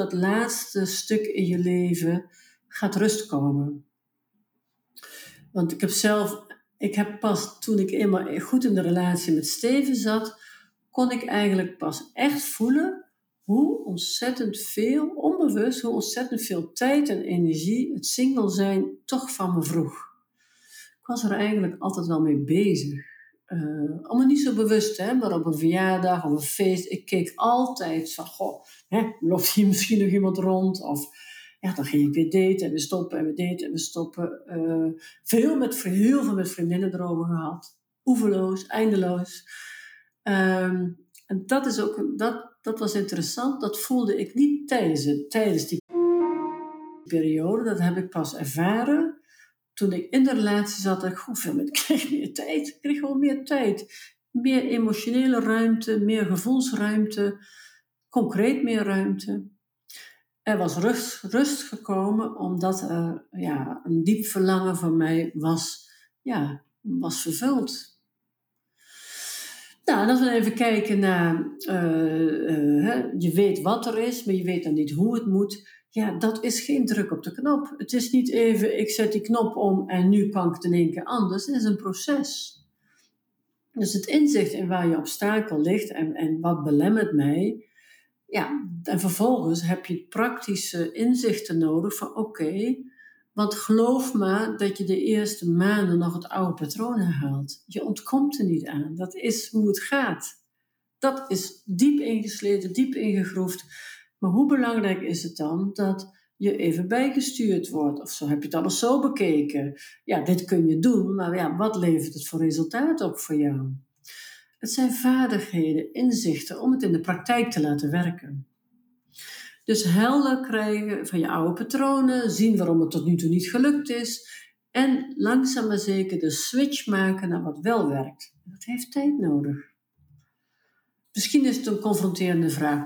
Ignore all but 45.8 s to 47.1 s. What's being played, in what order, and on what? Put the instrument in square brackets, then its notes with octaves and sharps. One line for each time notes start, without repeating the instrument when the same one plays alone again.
[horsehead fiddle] F4
D#4